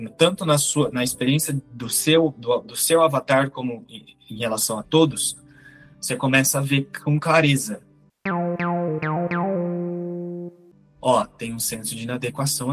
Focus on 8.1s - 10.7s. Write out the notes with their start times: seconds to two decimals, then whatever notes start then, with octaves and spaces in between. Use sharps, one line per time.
8.25 G3
8.31 F3
8.59 F3
8.88 D#3
9.02 D#3
9.16 F3
9.31 F3
9.43 G3
9.56 F3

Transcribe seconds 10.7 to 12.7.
Ó, tem um senso de inadequação